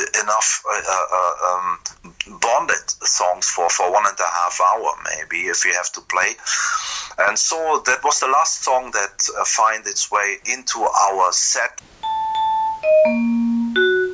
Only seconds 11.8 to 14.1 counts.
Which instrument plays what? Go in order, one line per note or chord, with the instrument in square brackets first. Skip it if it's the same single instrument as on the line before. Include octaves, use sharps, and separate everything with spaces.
[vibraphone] A5
A5
D#5
A#3
F#4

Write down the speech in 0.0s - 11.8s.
enough uh, uh, um, bonded songs for, for one and a half hour maybe if you have to play. And so that was the last song that uh, find its way into our set